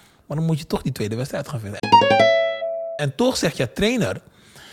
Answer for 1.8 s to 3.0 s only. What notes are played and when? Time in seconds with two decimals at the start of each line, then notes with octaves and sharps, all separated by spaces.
1.83 G#5
1.92 A#5
2.01 C#5
2.10 G5
2.19 E5